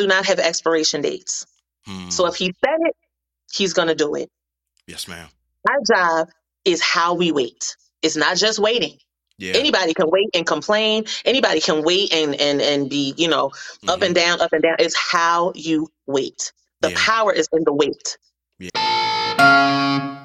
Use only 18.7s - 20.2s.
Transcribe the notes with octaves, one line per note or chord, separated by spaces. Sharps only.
A#4 A5
C#3 C#4 F5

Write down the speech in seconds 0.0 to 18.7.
do not have expiration dates. Hmm. So if he said it, he's going to do it. yes, ma'am. Our job is how we wait. It's not just waiting. Yeah. Anybody can wait and complain. Anybody can wait and and and be, you know, up Mhm. and down, up and down. It's how you wait. The Yeah. power is in the wait. Yeah.